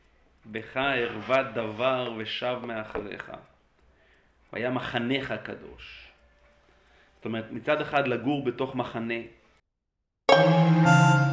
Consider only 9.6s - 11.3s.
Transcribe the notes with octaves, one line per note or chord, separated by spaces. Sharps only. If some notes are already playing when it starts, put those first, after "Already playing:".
D#3 E3 C5 C#5 G5 G#5
C#3 F5 A5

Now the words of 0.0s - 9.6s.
בך ערוות דבר ושב מאחריך. והיה מחנך קדוש. זאת אומרת, מצד אחד לגור בתוך מחנה,